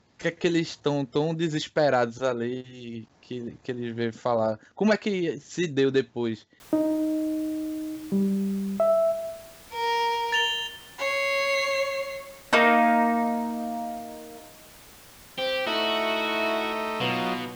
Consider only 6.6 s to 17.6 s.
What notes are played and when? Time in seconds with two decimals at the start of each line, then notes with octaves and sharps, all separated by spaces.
6.73 D#4
8.12 G3
8.80 E5
9.74 A#4
10.32 A6 F7 G7
10.98 C#5 C7
12.53 A#3 D#4
15.38 C4 G4
15.67 A3 D#4 E4 F#4
17.01 B2 F#3 B3 D#4 F4